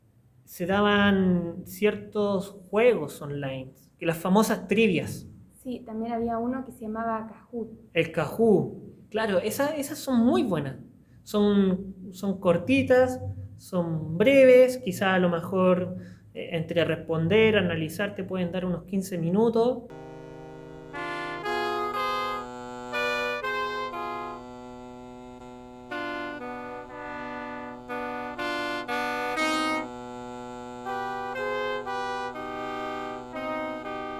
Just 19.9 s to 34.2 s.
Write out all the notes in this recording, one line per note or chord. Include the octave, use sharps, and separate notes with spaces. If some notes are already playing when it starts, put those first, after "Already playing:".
Already playing: C3 D#3
D4 F4
B2 F4 G#4
G#4 C5
B4 D5
B2 G#4 C5
F4 G#4
B2
D4 F4
B3 D4
B3 D4
B2
B3 D4
D4 F4
B3 D4
B2 C4 D#4
G4 B4
B2 G#4 C5
G4 B4
D#4 G4
B2 C4 D#4
D#4 G4